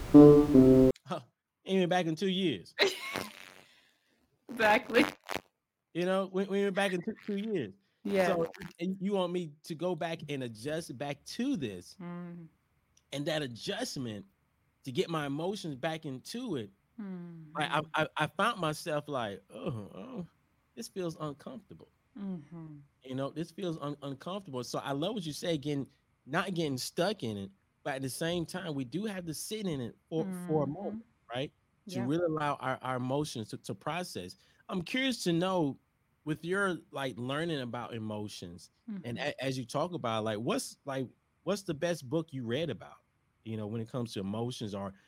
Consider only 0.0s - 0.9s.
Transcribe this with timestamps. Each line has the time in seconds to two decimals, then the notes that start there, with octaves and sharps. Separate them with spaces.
0.14 D3
0.54 C3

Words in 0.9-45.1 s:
Huh, ain't been back in two years. exactly. You know, we, we been back in two, two years. Yeah. So and you want me to go back and adjust back to this, Mm. And that adjustment to get my emotions back into it. Mhm. I, I, I- found myself like, oh, oh, this feels uncomfortable. Mhm. You know, this feels un- uncomfortable. So I love what you say again, not getting stuck in it, but at the same time, we do have to sit in it for, for a Mhm. moment, right? To Yeah. really allow our, our emotions to, to process. I'm curious to know with your like learning about emotions and Mhm. a, as you talk about like what's like what's the best book you read about, you know, when it comes to emotions or